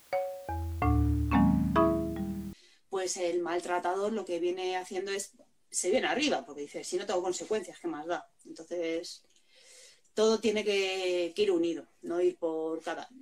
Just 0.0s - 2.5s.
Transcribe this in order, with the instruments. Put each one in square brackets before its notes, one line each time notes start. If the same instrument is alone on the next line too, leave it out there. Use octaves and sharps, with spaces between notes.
[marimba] C#5 F#5
E2
D2 A2 D4
D#3 F#3 G#3 A#3 C4 C#4
E4 G#4 E5 B5 C#6 D#6
G3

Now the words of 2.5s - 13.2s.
pues el maltratador lo que viene haciendo es, se viene arriba, porque dice, si no tengo consecuencias, ¿qué más da? Entonces, todo tiene que, ir unido, no ir por cada.